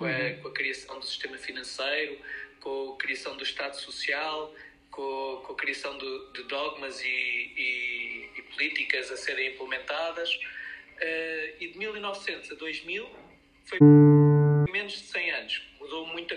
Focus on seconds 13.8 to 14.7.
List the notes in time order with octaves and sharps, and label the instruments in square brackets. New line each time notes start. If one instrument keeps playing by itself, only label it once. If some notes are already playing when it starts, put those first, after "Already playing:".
Already playing: [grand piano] D3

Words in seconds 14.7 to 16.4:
menos de 100 anos, mudou muita